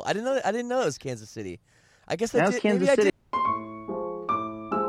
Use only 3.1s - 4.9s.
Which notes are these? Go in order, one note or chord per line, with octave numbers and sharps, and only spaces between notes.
C6
A2 C#6
F3 G#3
A2 D6
F3 G#3 E6